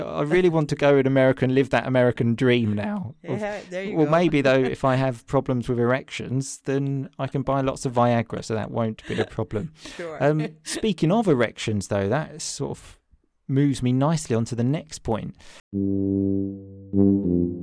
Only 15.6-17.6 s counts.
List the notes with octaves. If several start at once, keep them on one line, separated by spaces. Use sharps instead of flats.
G2
G2
F2